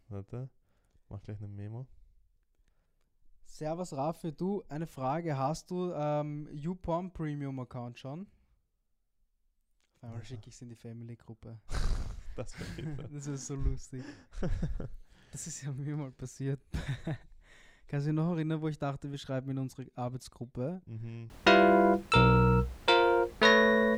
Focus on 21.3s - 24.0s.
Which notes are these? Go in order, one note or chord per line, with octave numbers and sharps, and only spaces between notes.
G3 E4 F4 B4 F5
B1 A#4 E6
F4 A#4 C5
A3 B4 C#5 A#6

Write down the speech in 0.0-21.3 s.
Warte, mach gleich eine Memo. Servus Raffi, du, eine Frage. Hast du ähm, YouPorn Premium Account schon? Auf einmal Ja. schicke ich es in die Family-Gruppe. Das. Das ist so lustig. Das ist ja mir mal passiert. Kannst du dich noch erinnern, wo ich dachte, wir schreiben in unsere Arbeitsgruppe? mhm.